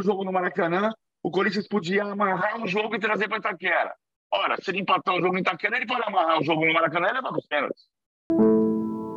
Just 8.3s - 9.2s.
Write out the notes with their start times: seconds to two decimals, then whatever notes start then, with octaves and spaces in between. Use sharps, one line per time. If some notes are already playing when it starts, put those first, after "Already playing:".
Already playing: E4
8.39 A3